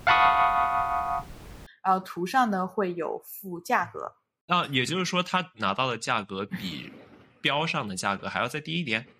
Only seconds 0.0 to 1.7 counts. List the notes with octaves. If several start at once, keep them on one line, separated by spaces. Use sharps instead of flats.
F5 F#5 A5 B5 C#6 D#6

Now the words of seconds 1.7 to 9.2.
然后图上呢会有附价格。那也就是说，他拿到的价格比标上的价格还要再低一点。